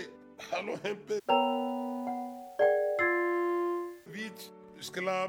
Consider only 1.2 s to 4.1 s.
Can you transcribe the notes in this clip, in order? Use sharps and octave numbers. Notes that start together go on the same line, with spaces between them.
B3 A#4 B4 C#5 G5 A#5 F7
F#5
G#4 A#4 D5 F#5 G5
F4 E6 G#6 A6 C7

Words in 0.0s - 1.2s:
hé. Allons un peu